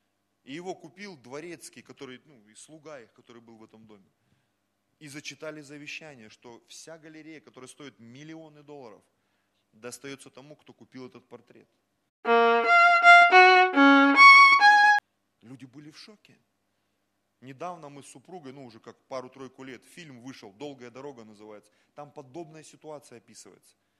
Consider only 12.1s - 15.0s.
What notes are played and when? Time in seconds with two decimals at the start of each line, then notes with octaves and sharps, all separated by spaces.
12.26 A#3
12.66 F5
13.03 F5
13.32 F#4
13.74 C#4
14.16 C#6
14.61 G#5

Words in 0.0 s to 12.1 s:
И его купил дворецкий, который, ну, и слуга их, который был в этом доме. И зачитали завещание, что вся галерея, которая стоит миллионы долларов, достается тому, кто купил этот портрет.